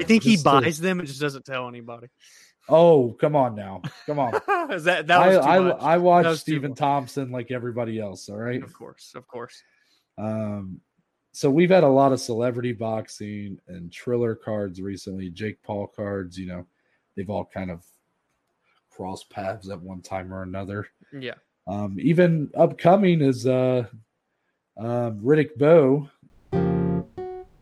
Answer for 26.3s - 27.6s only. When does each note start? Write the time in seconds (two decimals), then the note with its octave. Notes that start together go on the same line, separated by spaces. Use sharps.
26.52 F2 C#3 F3 A#3 G4
27.18 F#4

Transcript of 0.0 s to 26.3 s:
I think he Just to- buys them and just doesn't tell anybody. Oh, come on now, come on. Is that that I I. I That watch was too Stephen. Thompson like everybody else. All right. of course, of course. Um, so we've had a lot of celebrity boxing and Triller cards recently, Jake Paul cards. You know, they've all kind of crossed paths at one time or another. Yeah. Um, even upcoming is uh, um, Riddick Bowe,